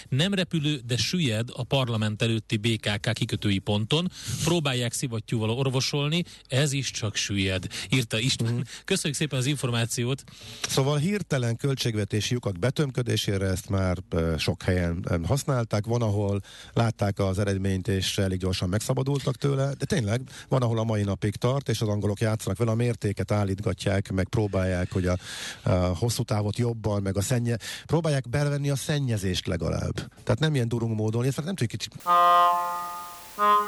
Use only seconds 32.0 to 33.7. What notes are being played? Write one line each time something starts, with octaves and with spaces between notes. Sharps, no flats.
F3
G#3